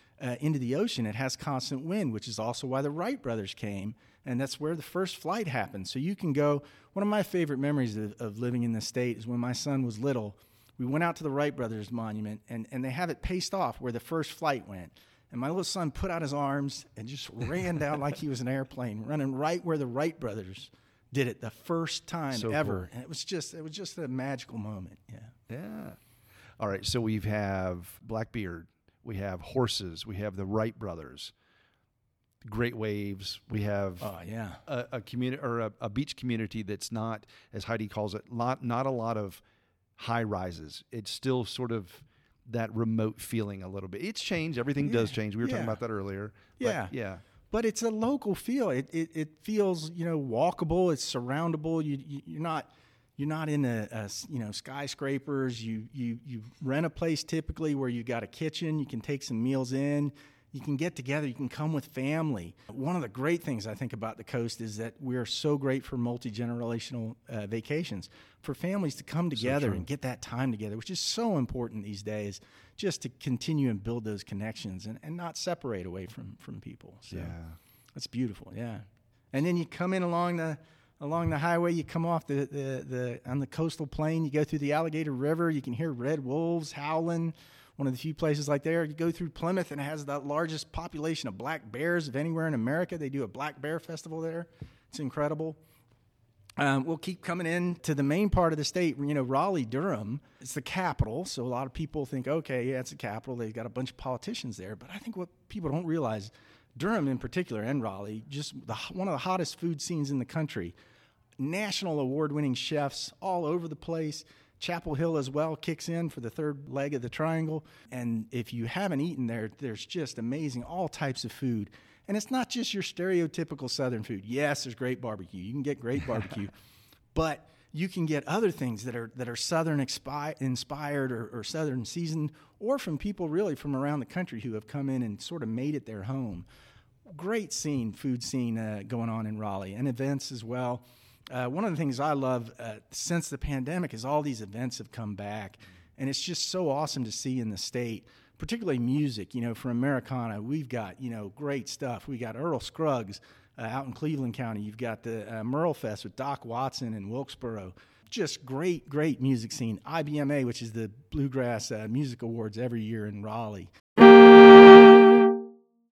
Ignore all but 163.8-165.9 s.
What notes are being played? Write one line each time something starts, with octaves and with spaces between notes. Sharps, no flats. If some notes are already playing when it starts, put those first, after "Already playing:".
A#3 G4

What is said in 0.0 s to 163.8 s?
uh, into the ocean, it has constant wind, which is also why the Wright brothers came, and that's where the first flight happened. So you can go. One of my favorite memories of, of living in the state is when my son was little. We went out to the Wright brothers monument, and, and they have it paced off where the first flight went. And my little son put out his arms and just ran down like he was an airplane, running right where the Wright brothers did it the first time So ever. cool. And it was just it was just a magical moment. Yeah. yeah. All right. So we have Blackbeard, we have horses, we have the Wright brothers, great waves. We have Oh yeah. a, a community or a, a beach community that's not, as Heidi calls it, lot, not a lot of high rises. It's still sort of that remote feeling a little bit. It's changed. Everything does change. We were talking about that earlier. But Yeah. yeah. But it's a local feel. It it, it feels you know walkable. It's surroundable. You, you you're not you're not in a, a you know skyscrapers. You you you rent a place typically where you've got a kitchen. You can take some meals in. You can get together. You can come with family. One of the great things I think about the coast is that we're so great for multi generational uh, vacations for families to come together true. and get that time together, which is so important these days, just to continue and build those connections and, and not separate away from from people. So Yeah. that's beautiful. Yeah, and then you come in along the along the highway. You come off the, the the on the coastal plain. You go through the Alligator River. You can hear red wolves howling. One of the few places like there. You go through Plymouth and it has the largest population of black bears of anywhere in America. They do a black bear festival there. It's incredible. Um, we'll keep coming in to the main part of the state. You know, Raleigh, Durham. It's the capital, so a lot of people think, okay, yeah, it's the capital. They've got a bunch of politicians there. But I think what people don't realize, Durham in particular, and Raleigh, just the, one of the hottest food scenes in the country. National award-winning chefs all over the place. Chapel Hill as well kicks in for the third leg of the triangle. And if you haven't eaten there, there's just amazing, all types of food. And it's not just your stereotypical Southern food. Yes, there's great barbecue. You can get great barbecue, but you can get other things that are that are Southern expi- inspired or, or Southern seasoned, or from people really from around the country who have come in and sort of made it their home. Great scene, food scene uh, going on in Raleigh, and events as well. Uh, one of the things I love uh, since the pandemic is all these events have come back, and it's just so awesome to see in the state, particularly music. You know, for Americana, we've got you know great stuff. We got Earl Scruggs uh, out in Cleveland County. You've got the uh, Merle Fest with Doc Watson in Wilkesboro. Just great, great music scene. IBMA, which is the Bluegrass uh, Music Awards every year in Raleigh.